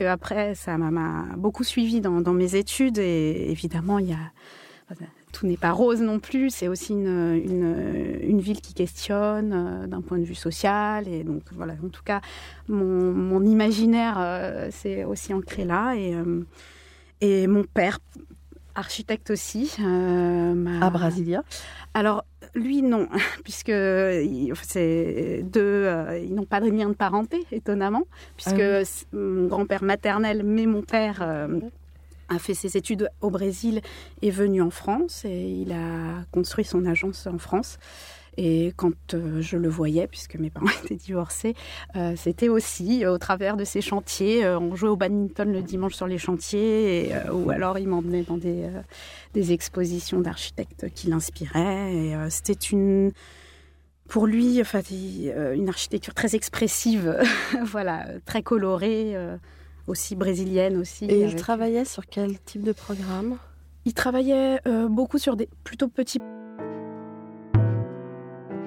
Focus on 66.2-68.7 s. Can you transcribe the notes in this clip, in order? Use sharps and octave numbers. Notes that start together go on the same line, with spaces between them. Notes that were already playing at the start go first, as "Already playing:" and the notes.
Already playing: A3 E4 B4
A2 E3 A3 D#4 A4
A2 C3 F#3 B3 E4
E3 G3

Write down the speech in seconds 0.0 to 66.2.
après ça m'a- beaucoup suivi dans, dans mes études et évidemment il y a tout n'est pas rose non plus. C'est aussi une, une, une ville qui questionne euh, d'un point de vue social et donc voilà. En tout cas, mon, mon imaginaire euh, c'est aussi ancré là et euh, et mon père architecte aussi. euh, m'a- À Brasilia? alors lui non, puisque c'est deux, ils n'ont pas de lien de parenté étonnamment, puisque Ah oui. mon grand-père maternel, mais mon père a fait ses études au Brésil, est venu en France et il a construit son agence en France. Et quand je le voyais, puisque mes parents étaient divorcés, c'était aussi au travers de ces chantiers. on jouait au badminton le dimanche sur les chantiers, ou alors il m'emmenait dans des, des expositions d'architectes qui l'inspiraient. C'était une pour lui, enfin, une architecture très expressive, voilà, très colorée, aussi brésilienne aussi. Et il travaillait sur quel type de programme? Il travaillait euh, beaucoup sur des plutôt petits